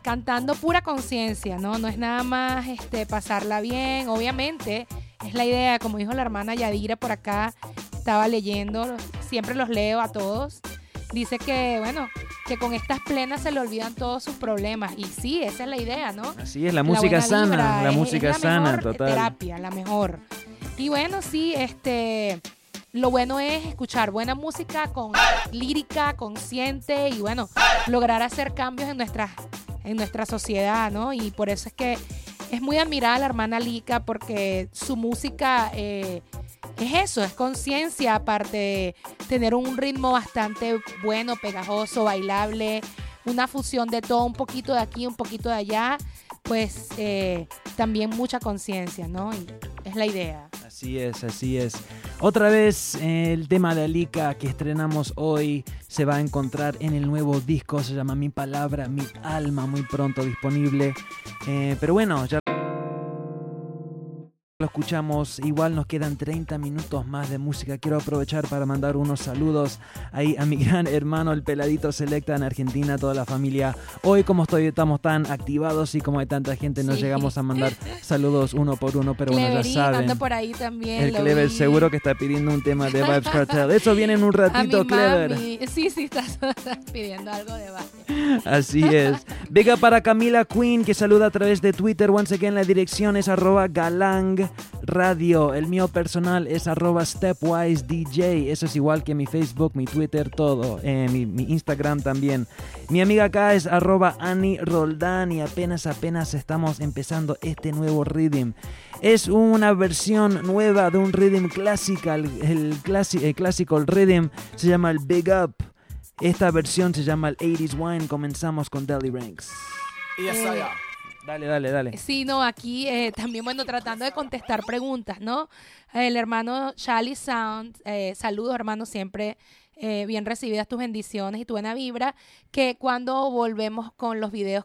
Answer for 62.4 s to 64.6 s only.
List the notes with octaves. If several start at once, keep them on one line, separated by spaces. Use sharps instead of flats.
D3 E3 A#3 C4 D#4 F4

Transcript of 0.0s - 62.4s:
cantando pura conciencia, ¿no? No es nada más este, pasarla bien, obviamente. Es la idea, como dijo la hermana Yadira por acá, estaba leyendo, siempre los leo a todos. Dice que, bueno, que con estas plenas se le olvidan todos sus problemas. Y sí, esa es la idea, ¿no? Así es, la música sana, vibra, la es- música es la sana, mejor total. terapia, la mejor. Y bueno, sí, este, lo bueno es escuchar buena música con lírica, consciente y bueno, lograr hacer cambios en nuestras en nuestra sociedad, ¿no? Y por eso es que es muy admirada la hermana Lika porque su música eh, es eso, es conciencia, aparte de tener un ritmo bastante bueno, pegajoso, bailable, una fusión de todo, un poquito de aquí, un poquito de allá, pues eh, también mucha conciencia, ¿no? Y es la idea. Así es, así es. Otra vez el tema de Alika que estrenamos hoy se va a encontrar en el nuevo disco, se llama Mi Palabra, Mi Alma, muy pronto disponible. Eh, pero bueno, ya